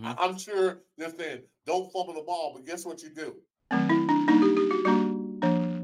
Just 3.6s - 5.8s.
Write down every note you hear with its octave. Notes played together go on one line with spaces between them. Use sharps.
D#3 F#3 A3 C4
E4
D4
G3 A#3 D4 D#4
G4
G4
F#4
G3 A#3 D4 F#4
F3 A#3 D4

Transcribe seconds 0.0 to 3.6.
I'm sure they're saying, don't fumble the ball, but guess what you do?